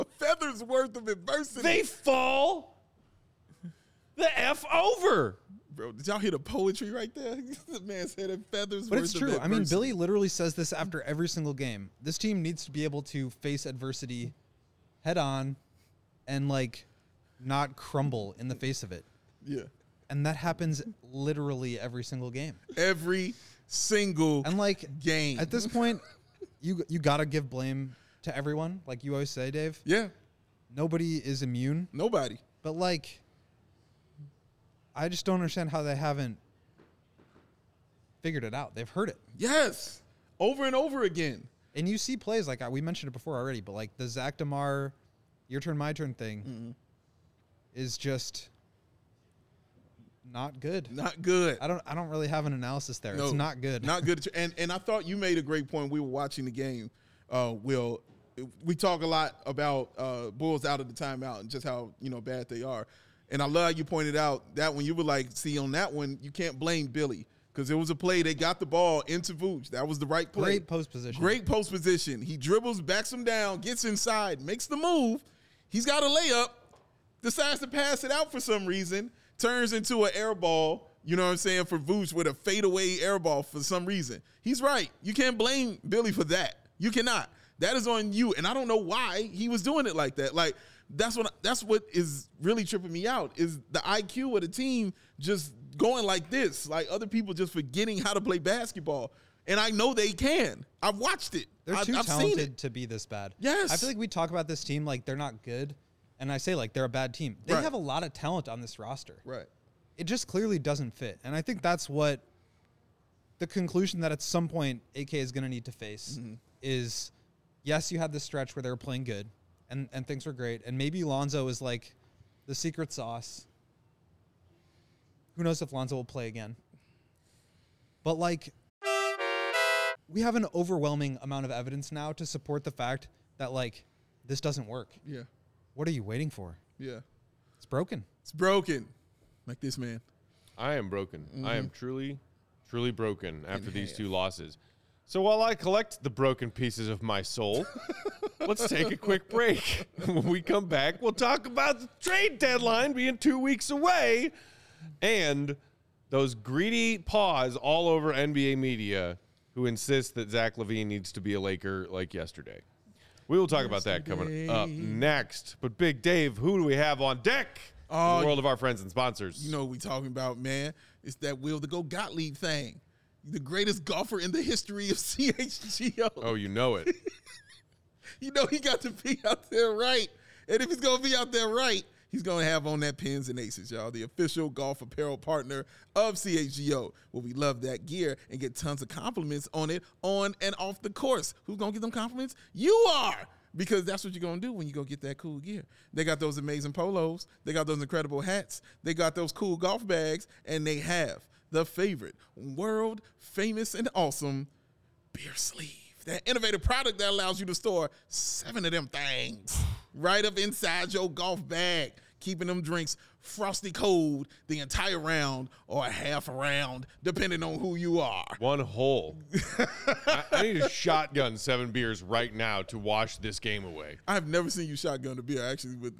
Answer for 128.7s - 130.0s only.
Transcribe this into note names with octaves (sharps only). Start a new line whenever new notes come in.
G4 E5
F4 G4 A#4 C#5
G#4 B4 C5 E5